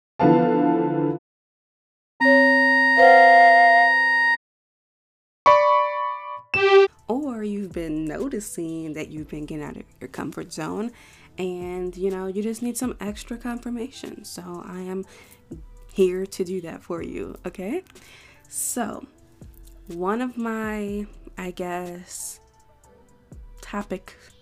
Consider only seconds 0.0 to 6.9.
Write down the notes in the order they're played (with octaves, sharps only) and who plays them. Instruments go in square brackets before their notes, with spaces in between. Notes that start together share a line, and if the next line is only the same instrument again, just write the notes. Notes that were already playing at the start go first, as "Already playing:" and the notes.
[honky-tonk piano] D3 E3 F3 B3 F5 A5
[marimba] C4 C#5 [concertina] A#5
[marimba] B4 C5 F#5 [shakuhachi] F5
[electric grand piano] D5 B5 C#6
[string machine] G4 [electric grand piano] E7